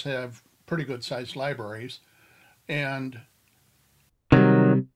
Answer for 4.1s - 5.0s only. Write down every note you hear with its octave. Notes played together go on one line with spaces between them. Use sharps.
C3 D#3 F#3 G3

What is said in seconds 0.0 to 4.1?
have pretty good sized libraries. And